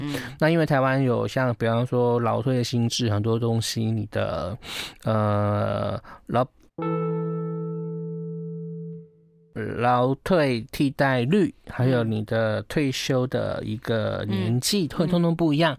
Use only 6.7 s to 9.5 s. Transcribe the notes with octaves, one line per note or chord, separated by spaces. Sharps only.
E3 A4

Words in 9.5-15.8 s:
劳退替代率，还有你的退休的一个年纪，会通通不一样。